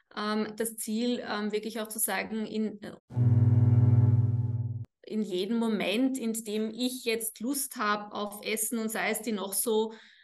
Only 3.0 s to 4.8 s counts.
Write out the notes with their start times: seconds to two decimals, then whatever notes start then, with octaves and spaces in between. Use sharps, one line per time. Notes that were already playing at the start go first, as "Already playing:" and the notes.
3.11 G#2 B2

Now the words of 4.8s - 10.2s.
in jedem Moment, in dem ich jetzt Lust habe auf Essen und sei es die noch so